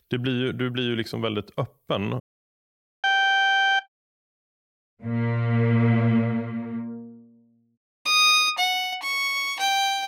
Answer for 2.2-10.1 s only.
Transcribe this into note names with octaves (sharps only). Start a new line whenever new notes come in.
G5
A#2 A#3
D#6
F#5
C#6
G5